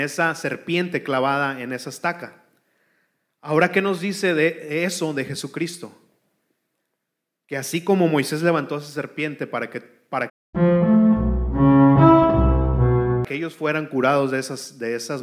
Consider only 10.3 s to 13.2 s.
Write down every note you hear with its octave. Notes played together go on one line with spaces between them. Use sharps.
F3
A3
B1
C#3
E4
C2
B2